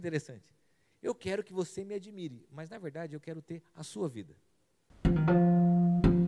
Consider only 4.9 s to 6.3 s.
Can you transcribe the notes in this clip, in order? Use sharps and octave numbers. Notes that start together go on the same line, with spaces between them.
F3
D#3
F3
F3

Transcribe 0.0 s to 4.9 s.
interessante. Eu quero que você me admire, mas na verdade eu quero ter a sua vida.